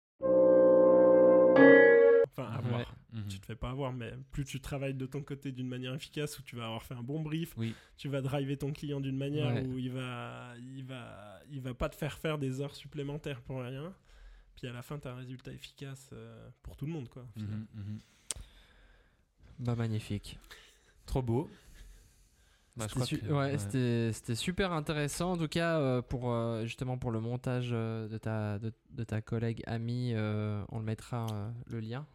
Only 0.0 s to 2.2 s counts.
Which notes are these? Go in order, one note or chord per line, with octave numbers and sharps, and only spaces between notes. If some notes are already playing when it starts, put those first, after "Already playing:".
B1 D4 C5
C#4 A#4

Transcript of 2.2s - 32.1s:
Enfin, avoir. Ouais. Mhm. Tu te fais pas avoir, mais plus tu travailles de ton côté d'une manière efficace, où tu vas avoir fait un bon brief, Oui. tu vas driver ton client d'une manière où il va, il, va, il va pas te faire faire des heures supplémentaires pour rien. Puis à la fin, tu as un résultat efficace euh, pour tout le monde. Quoi. Mhm, mhm. Bah magnifique. Trop beau. Bah, C'était su- que- ouais, ouais. c'était c'était super intéressant. En tout cas, euh, pour euh, justement pour le montage euh, de ta de, de ta collègue amie, euh, on le mettra euh, le lien.